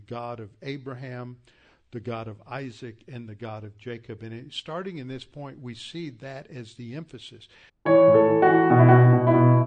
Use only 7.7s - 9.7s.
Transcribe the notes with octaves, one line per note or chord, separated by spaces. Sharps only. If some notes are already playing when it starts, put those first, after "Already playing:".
E3 C#5
A2
A4
E3
F#4
E3
B2 F#4
E4
B2 F#4
B2
E4
B2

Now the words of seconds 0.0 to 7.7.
God of Abraham, the God of Isaac, and the God of Jacob. And starting in this point, we see that as the emphasis.